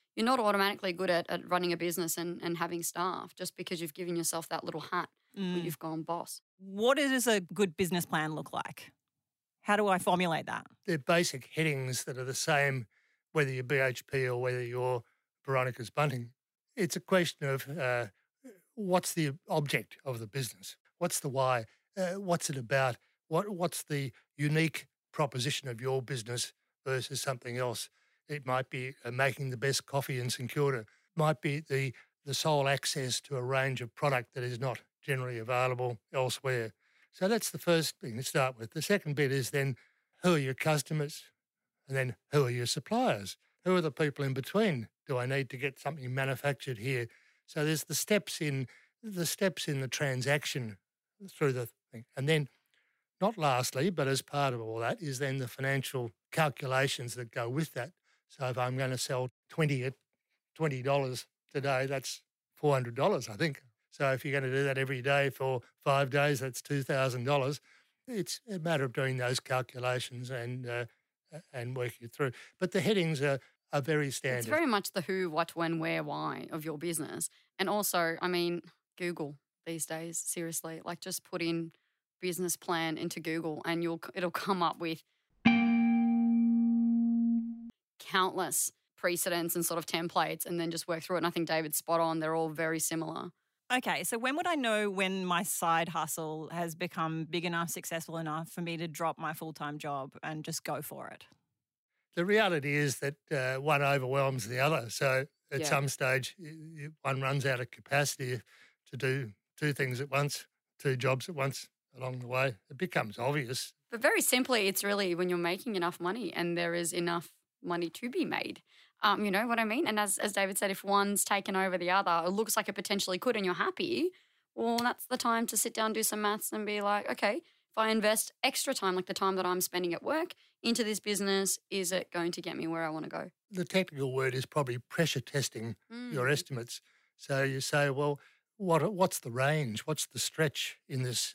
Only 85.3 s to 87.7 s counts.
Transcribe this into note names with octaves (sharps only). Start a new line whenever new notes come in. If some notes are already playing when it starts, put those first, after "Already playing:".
A#3 G5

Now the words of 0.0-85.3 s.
you're not automatically good at, at running a business and, and having staff just because you've given yourself that little hat where Mm. you've gone boss. What does a good business plan look like? How do I formulate that? They're basic headings that are the same whether you're BHP or whether you're Veronica's Bunting. It's a question of uh, what's the object of the business? What's the why? Uh, what's it about? What What's the unique proposition of your business versus something else? It might be uh, making the best coffee in St Kilda. Might be the the sole access to a range of product that is not generally available elsewhere. So that's the first thing to start with. The second bit is then who are your customers? And then who are your suppliers? Who are the people in between? Do I need to get something manufactured here? So there's the steps in the steps in the transaction through the thing. And then not lastly, but as part of all that is then the financial calculations that go with that. So if I'm going to sell 20 at $20 today, that's $400, I think. So if you're going to do that every day for five days, that's $2,000. It's a matter of doing those calculations and uh, and working it through. But the headings are, are very standard. It's very much the who, what, when, where, why of your business. And also, I mean, Google these days, seriously, like just put in business plan into Google and you'll it'll come up with